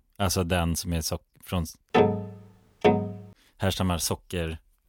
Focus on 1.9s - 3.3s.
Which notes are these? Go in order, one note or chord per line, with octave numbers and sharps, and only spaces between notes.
G#2 F#3 B3 A4
G#2 F#3 B3